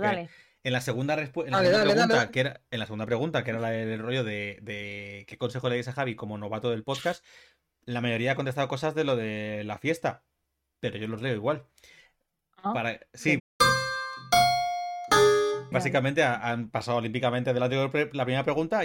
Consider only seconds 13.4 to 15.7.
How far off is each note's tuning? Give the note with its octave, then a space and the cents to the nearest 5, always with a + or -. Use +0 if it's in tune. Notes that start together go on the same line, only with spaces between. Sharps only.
C5 +10 D6 +20
F5 +20 C#6 +0
D4 +0 G#4 +0